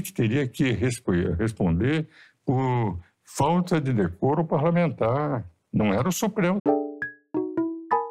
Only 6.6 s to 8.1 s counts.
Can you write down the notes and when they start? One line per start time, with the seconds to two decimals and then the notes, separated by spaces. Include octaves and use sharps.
6.66 D4 G#4 A4 D5 E5 G5
7.02 G#6
7.34 D#4 F#4
7.57 E4
7.91 A#4 G#5 A5 B5 D#6 A6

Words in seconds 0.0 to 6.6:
que teria que responder por falta de decoro parlamentar. Não era o Supremo